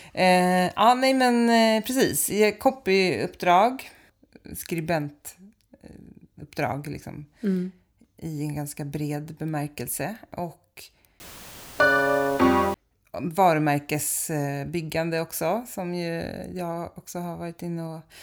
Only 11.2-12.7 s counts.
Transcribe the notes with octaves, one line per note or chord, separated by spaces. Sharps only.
C#3 D5 F#6
F2 G3 F4 C#6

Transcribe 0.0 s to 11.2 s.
Eh, ja, nej men eh, precis. Copyuppdrag, skribentuppdrag liksom, Mm. i en ganska bred bemärkelse. Och